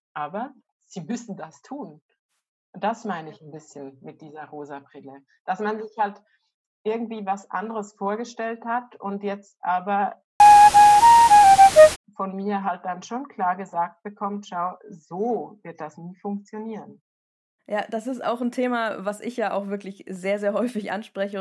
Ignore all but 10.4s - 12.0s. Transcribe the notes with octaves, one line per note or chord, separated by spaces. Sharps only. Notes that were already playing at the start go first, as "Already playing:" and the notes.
Already playing: G#5
G#5
A#5
G#5
G5
G5
D#5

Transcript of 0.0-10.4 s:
Aber sie müssen das tun. Das meine ich ein bisschen mit dieser rosa Brille. Dass man sich halt irgendwie was anderes vorgestellt hat und jetzt aber